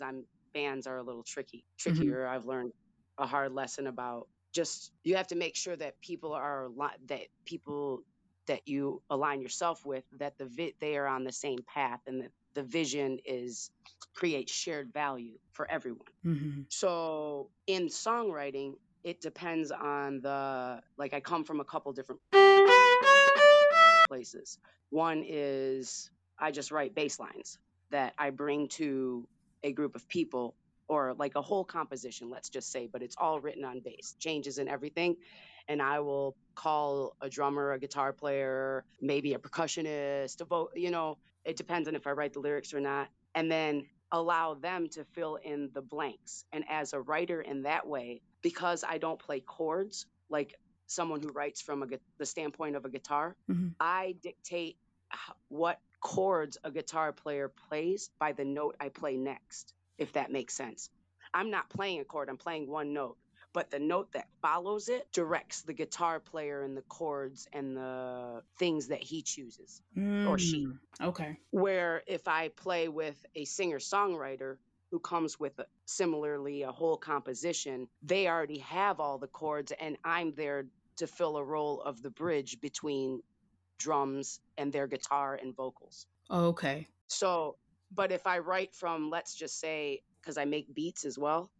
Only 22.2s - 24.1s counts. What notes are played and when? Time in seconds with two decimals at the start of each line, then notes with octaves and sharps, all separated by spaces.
22.33 G4
22.68 B4
23.04 C#5
23.38 D5
23.73 E5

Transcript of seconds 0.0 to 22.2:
i'm bands are a little tricky trickier. I've learned a hard lesson about just you have to make sure that people are li- that people that you align yourself with that the vi- they are on the same path and that the vision is create shared value for everyone hmm so in songwriting, it depends on the like I come from a couple different